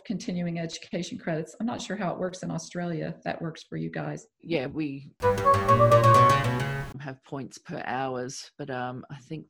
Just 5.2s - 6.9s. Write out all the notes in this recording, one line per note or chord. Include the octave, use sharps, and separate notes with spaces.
G2 B4
G2
C#5
G2
A#2 C#5
D5
A#2 D5
A#2 C#5
B2
C#3
B2
C#3